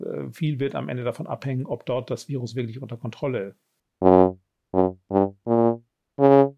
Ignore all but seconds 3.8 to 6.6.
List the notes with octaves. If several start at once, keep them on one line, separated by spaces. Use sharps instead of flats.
F#2
F#2
G2
A#2
C#3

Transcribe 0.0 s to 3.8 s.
Äh, viel wird am Ende davon abhängen, ob dort das Virus wirklich unter Kontrolle